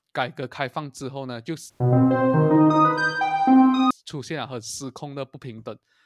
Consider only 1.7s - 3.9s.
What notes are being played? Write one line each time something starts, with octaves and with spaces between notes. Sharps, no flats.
B2
C4
C5
D#3
D#4
D#6
B4
G6
G5
C4
D#6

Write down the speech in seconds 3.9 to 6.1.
出现了很失控的不平等。